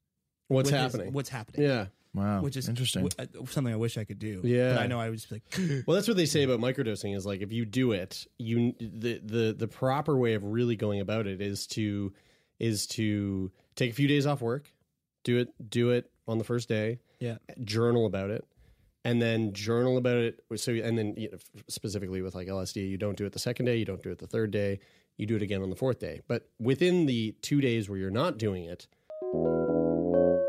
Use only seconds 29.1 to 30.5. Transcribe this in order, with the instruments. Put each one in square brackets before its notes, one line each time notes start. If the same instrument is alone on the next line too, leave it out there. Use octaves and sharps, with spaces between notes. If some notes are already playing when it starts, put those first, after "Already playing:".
Already playing: [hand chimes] D#5
F#4
[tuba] E2
[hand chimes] B4
[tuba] E2 [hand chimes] D4
[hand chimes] F4
[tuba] F2
[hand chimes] C#5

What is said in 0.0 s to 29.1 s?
What's with his- happening? what's happening. yeah. wow which is interesting w- uh, something I wish I could do. Yeah. but I know I would just be like, Well, that's what they say about microdosing is like if you do it, you the the the proper way of really going about it is to is to take a few days off work, do it do it on the first day, yeah, journal about it, and then journal about it. So and then you know, specifically with like LSD, you don't do it the second day, you don't do it the third day, you do it again on the fourth day. But within the two days where you're not doing it,